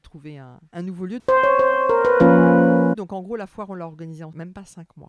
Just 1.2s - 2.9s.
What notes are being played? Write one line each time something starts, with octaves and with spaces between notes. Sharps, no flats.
C5
C#5
C5
A#4
B4
F3 A#3 C#4 F4 B4